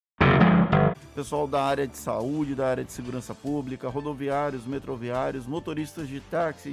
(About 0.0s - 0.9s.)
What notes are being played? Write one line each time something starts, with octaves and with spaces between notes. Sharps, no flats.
F#1 E2 C3
G1 F3 G#3
G1